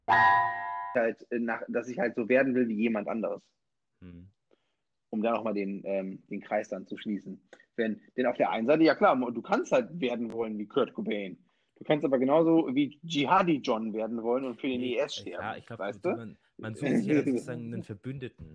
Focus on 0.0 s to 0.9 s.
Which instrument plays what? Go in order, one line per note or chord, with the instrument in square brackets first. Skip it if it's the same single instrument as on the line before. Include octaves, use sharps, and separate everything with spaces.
[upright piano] F5 G5 A5 B5 G#6 A#6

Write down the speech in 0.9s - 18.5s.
halt äh, nach, dass ich halt so werden will wie jemand anderes Hm. um da nochmal den, ähm, den Kreis dann zu schließen. Wenn, denn auf der einen Seite, ja klar, du kannst halt werden wollen wie Kurt Cobain. Du kannst aber genauso wie Jihadi John werden wollen und für den IS ja, sterben. ich glaube, weißt du? man, man sucht sich ja sozusagen einen Verbündeten,